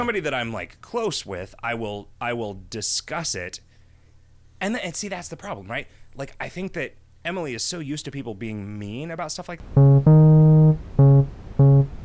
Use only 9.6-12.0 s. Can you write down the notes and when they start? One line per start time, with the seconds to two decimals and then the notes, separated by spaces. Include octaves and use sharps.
9.77 C#3
10.06 D#3
10.99 C#3
11.59 C#3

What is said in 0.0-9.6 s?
somebody that I'm like close with, I will I will discuss it and, th- and see, that's the problem, right? Like, I think that Emily is so used to people being mean about stuff like